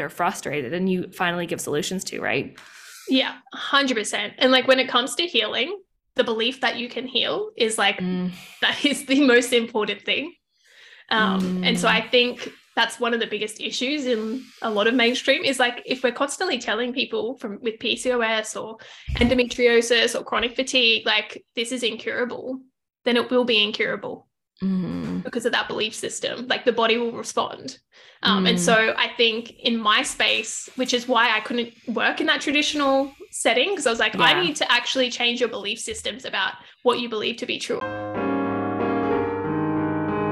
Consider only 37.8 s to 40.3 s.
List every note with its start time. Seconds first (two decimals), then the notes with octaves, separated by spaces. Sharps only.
37.81 G#2 C5
38.14 G3 A#3 C#4
38.46 G#2
38.79 G3 A#3 C#4
39.03 G#4
39.11 G2 A#4
39.44 D#3 G#3
39.76 G2
40.08 D#3 G#3